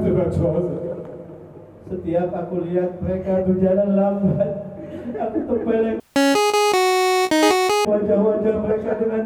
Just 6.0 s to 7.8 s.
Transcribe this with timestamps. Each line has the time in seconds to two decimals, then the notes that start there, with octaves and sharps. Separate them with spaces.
6.16 C#4
6.35 G#4
6.54 G#4
6.73 F#4
7.31 D#4
7.43 G#4
7.50 F#4
7.70 G#4